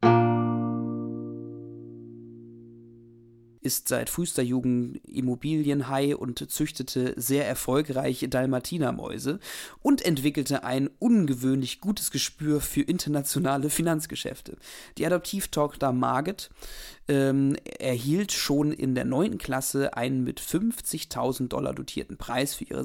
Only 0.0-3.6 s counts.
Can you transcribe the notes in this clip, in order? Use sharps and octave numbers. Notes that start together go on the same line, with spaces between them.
A#2 A#3 D4